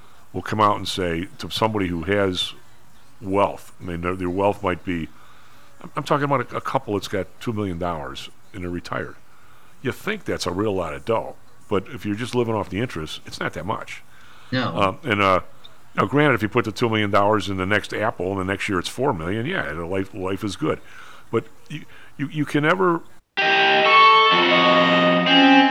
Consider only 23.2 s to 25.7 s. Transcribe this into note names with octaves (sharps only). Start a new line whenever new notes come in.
G4 D#5
A4 C#6
F2 F4 F#4
D#5
C4 C#4